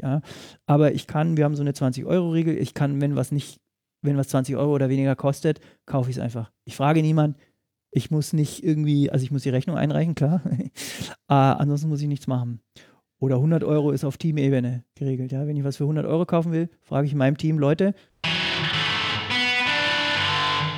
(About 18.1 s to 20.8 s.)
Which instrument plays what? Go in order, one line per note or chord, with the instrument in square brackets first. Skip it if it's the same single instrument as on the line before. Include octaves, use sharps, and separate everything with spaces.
[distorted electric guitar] E3 F#3
G#2 A3
B3
E3 D4
G2 D3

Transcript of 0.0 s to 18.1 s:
Ja, aber ich kann, wir haben so eine 20 Euro Regel. Ich kann, wenn was nicht, wenn was 20 Euro oder weniger kostet, kaufe ich es einfach. Ich frage niemand. Ich muss nicht irgendwie, also ich muss die Rechnung einreichen, klar. äh, ansonsten muss ich nichts machen. Oder 100 Euro ist auf Teamebene geregelt. Ja, wenn ich was für 100 Euro kaufen will, frage ich in meinem Team, Leute,